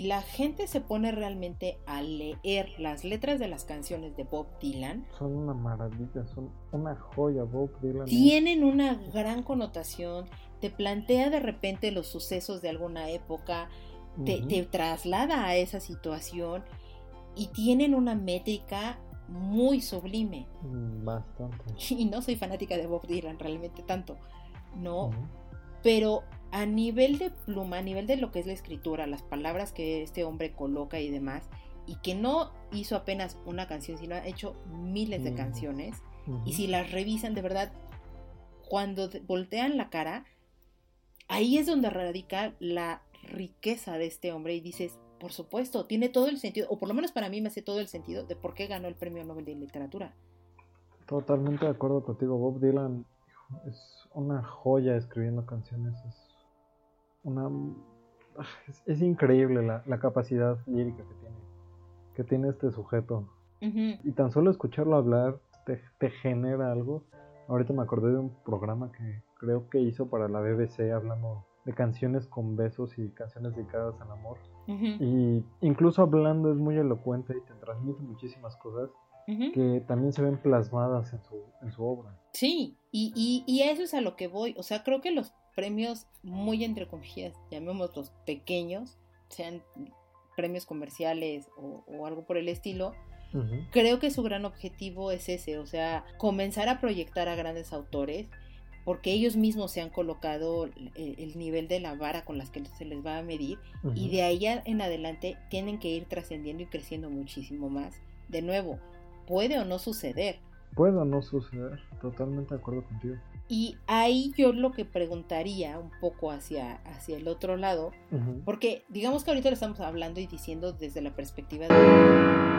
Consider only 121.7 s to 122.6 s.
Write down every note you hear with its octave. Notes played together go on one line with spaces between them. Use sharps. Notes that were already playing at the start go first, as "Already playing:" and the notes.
Already playing: G#1 F#2 E3 G#3 B4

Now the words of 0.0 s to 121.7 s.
la gente se pone realmente a leer las letras de las canciones de Bob Dylan, son una maravilla, son una joya Bob Dylan. Tienen una gran connotación, te plantea de repente los sucesos de alguna época, te, te traslada a esa situación y tienen una métrica muy sublime. Mm, bastante. Y no soy fanática de Bob Dylan realmente tanto, no. Pero a nivel de pluma, a nivel de lo que es la escritura, las palabras que este hombre coloca y demás, y que no hizo apenas una canción, sino ha hecho miles de canciones, y si las revisan de verdad, cuando voltean la cara, ahí es donde radica la riqueza de este hombre y dices, por supuesto, tiene todo el sentido, o por lo menos para mí me hace todo el sentido de por qué ganó el Premio Nobel de Literatura. Totalmente de acuerdo contigo, Bob Dylan es una joya escribiendo canciones, es una es, increíble la, capacidad lírica que tiene, que tiene este sujeto. Y tan solo escucharlo hablar te, te genera algo. Ahorita me acordé de un programa que creo que hizo para la BBC hablando de canciones con besos y canciones dedicadas al amor. Y incluso hablando es muy elocuente y te transmite muchísimas cosas. que también se ven plasmadas en su, en su obra. Sí, y, y, y eso es a lo que voy. O sea, creo que los premios muy entre comillas, llamémoslos pequeños, sean premios comerciales o, algo por el estilo, creo que su gran objetivo es ese, o sea, comenzar a proyectar a grandes autores porque ellos mismos se han colocado el, nivel de la vara con las que se les va a medir y de ahí en adelante tienen que ir trascendiendo y creciendo muchísimo más. De nuevo, puede o no suceder. Puede o no suceder, totalmente de acuerdo contigo. Y ahí yo lo que preguntaría un poco hacia, hacia el otro lado, porque digamos que ahorita lo estamos hablando y diciendo desde la perspectiva